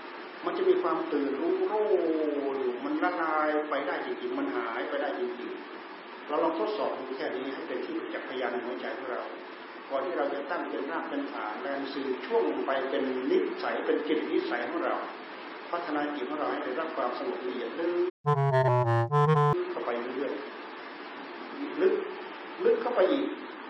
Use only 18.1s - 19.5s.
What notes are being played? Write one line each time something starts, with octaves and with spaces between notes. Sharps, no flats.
D3
C#3
C3
C3
B2
A#2
D3
D#3
D3